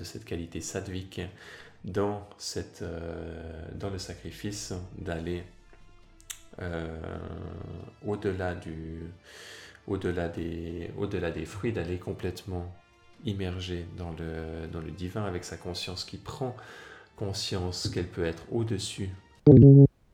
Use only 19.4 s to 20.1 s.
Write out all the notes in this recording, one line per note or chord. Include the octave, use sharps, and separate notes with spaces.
D3
C3
A#2
C#3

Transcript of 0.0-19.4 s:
cette qualité sadvik dans, euh, le sacrifice, d'aller euh, au-delà du, au-delà des, au-delà des fruits, d'aller complètement immergé dans le, dans le divin avec sa conscience qui prend conscience qu'elle peut être au-dessus